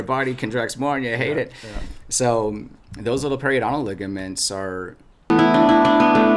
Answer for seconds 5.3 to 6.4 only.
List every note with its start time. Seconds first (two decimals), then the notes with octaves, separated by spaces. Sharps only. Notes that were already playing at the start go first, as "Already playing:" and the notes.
Already playing: E3 A3 B3
5.39 E4
5.54 D4
5.69 E4
5.85 D4
6.00 B3
6.15 A3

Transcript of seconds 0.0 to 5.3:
body contracts more, and you hate Yeah, it. yeah. So those little periodontal ligaments are